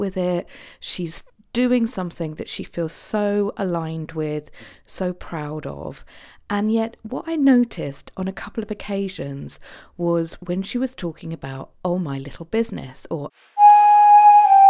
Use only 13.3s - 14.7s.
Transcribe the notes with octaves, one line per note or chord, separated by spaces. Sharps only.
G#5
G5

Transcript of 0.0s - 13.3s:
with it. She's doing something that she feels so aligned with, so proud of. And yet, what I noticed on a couple of occasions was when she was talking about, oh, my little business, or